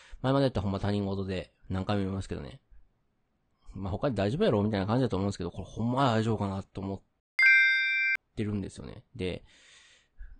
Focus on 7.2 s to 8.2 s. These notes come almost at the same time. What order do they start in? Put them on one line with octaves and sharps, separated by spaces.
C7 G6 D7